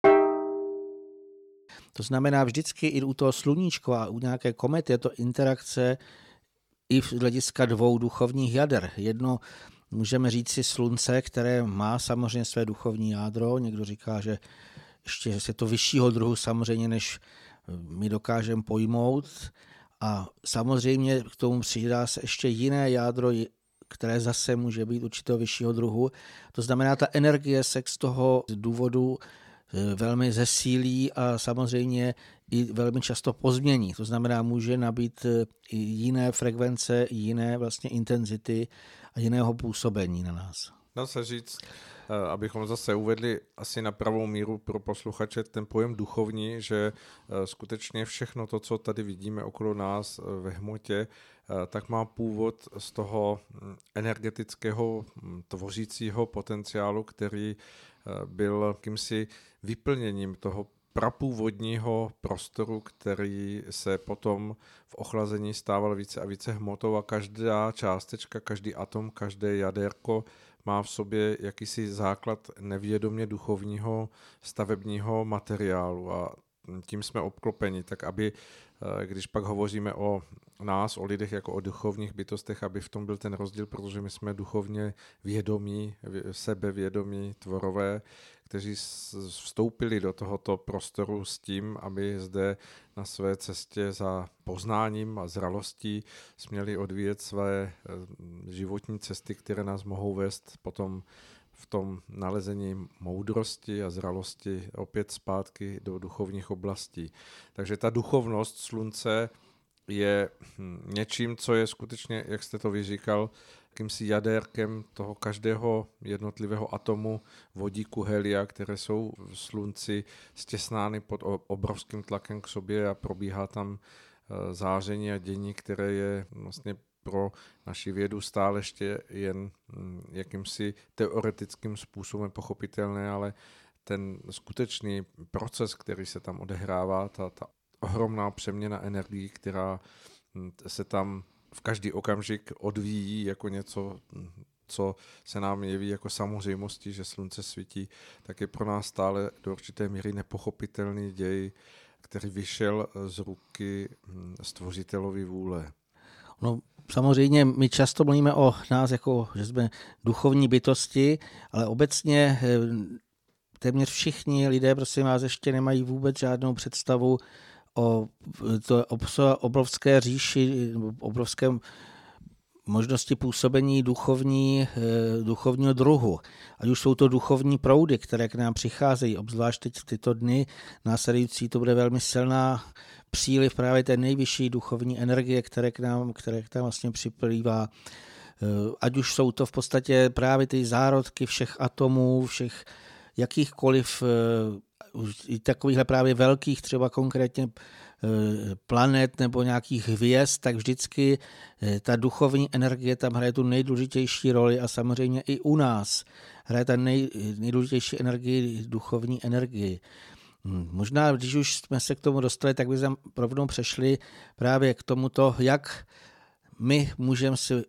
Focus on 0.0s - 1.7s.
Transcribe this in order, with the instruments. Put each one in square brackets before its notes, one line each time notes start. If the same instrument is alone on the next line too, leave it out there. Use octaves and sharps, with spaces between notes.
[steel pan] D#4 E5 G5 [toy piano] G4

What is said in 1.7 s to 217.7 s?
to znamená vždycky i u toho sluníčka a u nějaké komety je to interakce i z hlediska dvou duchovních jader. Jedno můžeme říct si slunce, které má samozřejmě své duchovní jádro, někdo říká, že ještě je to vyššího druhu samozřejmě než my dokážeme pojmout. A samozřejmě k tomu přidá se ještě jiné jádro, které zase může být určitého vyššího druhu. To znamená, ta energie se z toho důvodu e, velmi zesílí a samozřejmě i velmi často pozmění. To znamená, může nabít e, i jiné frekvence, jiné vlastně intenzity a jiného působení na nás. Dá se říct, eh, abychom zase uvedli asi na pravou míru pro posluchače ten pojem duchovní, že eh, skutečně všechno to, co tady vidíme okolo nás eh, ve hmotě, tak má původ z toho hm, energetického hm, tvořícího potenciálu, který byl kýmsi vyplněním toho prapůvodního prostoru, který se potom v ochlazení stával více a více hmotou a každá částečka, každý atom, každé jaderko má v sobě jakýsi základ nevědomě duchovního stavebního materiálu a tím jsme obklopeni, tak aby, eh, když pak hovoříme o nás, o lidech jako o duchovních bytostech, aby v tom byl ten rozdíl, protože my jsme duchovně vědomí, sebevědomí tvorové, kteří vstoupili do tohoto prostoru s tím, aby zde na své cestě za poznáním a zralostí směli odvíjet své eh, životní cesty, které nás mohou vést potom v tom nalezení moudrosti a zralosti opět zpátky do duchovních oblastí. Takže ta duchovnost slunce je hm, něčím, co je skutečně, jak jste to vyříkal, jakýmsi jadérkem toho každého jednotlivého atomu vodíku helia, které jsou v slunci stěsnány pod obrovským tlakem k sobě a probíhá tam eh, záření a dění, které je vlastně pro naši vědu stále ještě jen hm, jakýmsi teoretickým způsobem pochopitelné, ale ten skutečný proces, který se tam odehrává, ta, ta ohromná přeměna energií, která hm, se tam v každý okamžik odvíjí jako něco, hm, co se nám jeví jako samozřejmosti, že slunce svítí, tak je pro nás stále do určité míry nepochopitelný děj, který vyšel z ruky stvořitelovi vůle. No, samozřejmě my často mluvíme o nás jako, že jsme duchovní bytosti, ale obecně eh, téměř všichni lidé, prosím vás, ještě nemají vůbec žádnou představu o to obrovské říši, obrovském možnosti působení duchovní, eh, duchovního druhu. Ať už jsou to duchovní proudy, které k nám přicházejí, obzvlášť teď v tyto dny následující, to bude velmi silná příliv právě té nejvyšší duchovní energie, které k nám, které k nám vlastně připlývá. Eh, ať už jsou to v podstatě právě ty zárodky všech atomů, všech jakýchkoliv eh, i takovýchhle právě velkých, třeba konkrétně planet nebo nějakých hvězd, tak vždycky eh, ta duchovní energie tam hraje tu nejdůležitější roli a samozřejmě i u nás hraje ta nej, nejdůležitější energii, duchovní energii. Hm, možná, když už jsme se k tomu dostali, tak bychom rovnou přešli právě k tomuto, jak my můžeme si